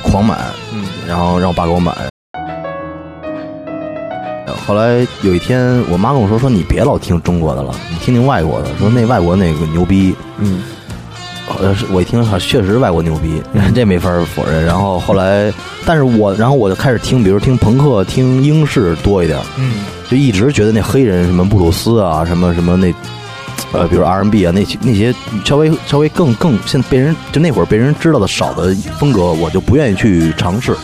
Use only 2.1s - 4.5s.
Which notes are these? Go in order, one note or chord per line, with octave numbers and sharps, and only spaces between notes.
E1 E2 D#3 F#5
E5
C#5
E1 E2 D#3
A1 G#2 D#3 D#5
A1 G#2 D#3 E5
D#5
E5
B1 B2 F#5
D#5